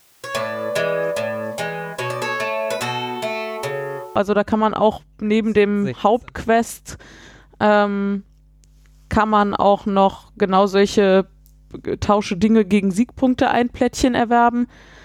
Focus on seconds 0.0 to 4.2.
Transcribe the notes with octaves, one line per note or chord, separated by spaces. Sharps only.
C#5
A2 B4 D5
E3 G#3
A2
E3 G#3
B2 C#5
D5
A4 C#5
A3
B4
B2 F#4 A4
A3
C#3